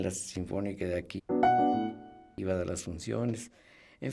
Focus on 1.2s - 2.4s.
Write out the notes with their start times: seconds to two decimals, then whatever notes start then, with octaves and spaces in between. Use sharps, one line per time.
1.29 F#3 B3 D4
1.43 B2 F#5
1.58 F#3 B3 D4
1.73 A2